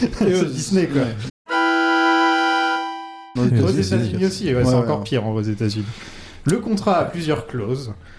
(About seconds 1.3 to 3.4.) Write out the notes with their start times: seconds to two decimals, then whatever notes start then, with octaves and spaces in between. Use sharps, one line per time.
1.50 E4 B4 G5 B5 F6